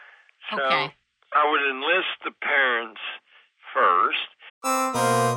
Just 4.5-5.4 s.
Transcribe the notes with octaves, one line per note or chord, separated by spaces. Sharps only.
C4 B4 D6 E6
B2 A#3 A#4 C5 B5 D#6